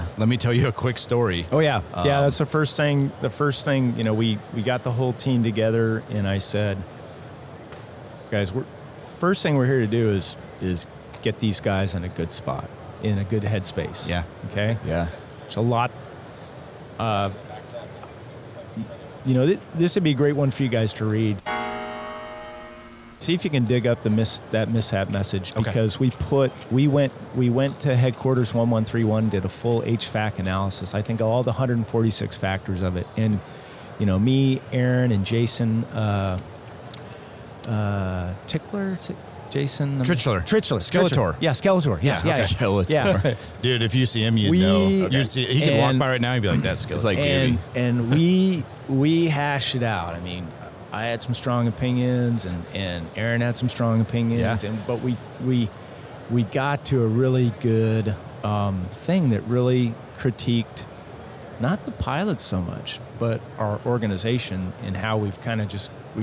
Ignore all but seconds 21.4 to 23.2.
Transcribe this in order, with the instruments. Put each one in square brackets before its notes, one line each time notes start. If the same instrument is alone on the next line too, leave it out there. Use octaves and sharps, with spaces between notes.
[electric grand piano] B1 A#2 [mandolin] F#4 G#4 A#4 [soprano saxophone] D#5